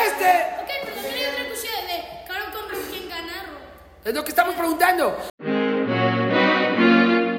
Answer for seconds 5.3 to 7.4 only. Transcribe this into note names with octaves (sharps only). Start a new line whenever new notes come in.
D#3 G#3 C4
A#2 F#3 A#3 C#4 F#4
G3 C4 D#4 F#4 B4
A#2 F#3 A#3 C#4 F4